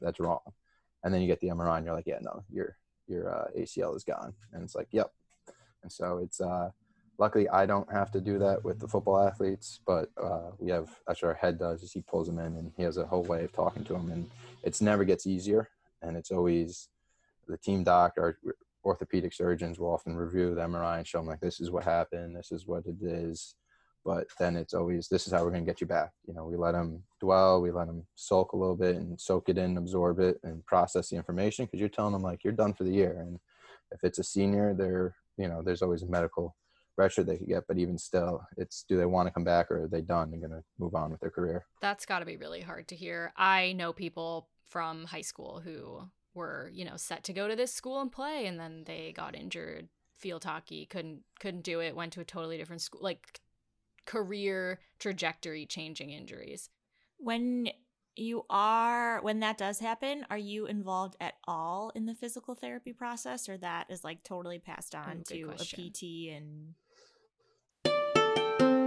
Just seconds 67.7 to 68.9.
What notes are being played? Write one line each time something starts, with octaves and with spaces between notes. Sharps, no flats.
D5
A4
G5
C4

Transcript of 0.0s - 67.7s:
that's wrong and then you get the mri and you're like yeah no your your uh, acl is gone and it's like yep and so it's uh luckily i don't have to do that with the football athletes but uh, we have actually our head does is he pulls them in and he has a whole way of talking to them and it's never gets easier and it's always the team doc or orthopedic surgeons will often review the MRI and show them like this is what happened, this is what it is. But then it's always this is how we're going to get you back. You know, we let them dwell, we let them sulk a little bit and soak it in, absorb it, and process the information because you're telling them like you're done for the year. And if it's a senior, they're you know there's always a medical record they could get, but even still, it's do they want to come back or are they done and going to move on with their career? That's got to be really hard to hear. I know people from high school who were, you know, set to go to this school and play and then they got injured, field hockey, couldn't couldn't do it, went to a totally different school, like career trajectory changing injuries. When you are when that does happen, are you involved at all in the physical therapy process or that is like totally passed on mm, good to question. a PT and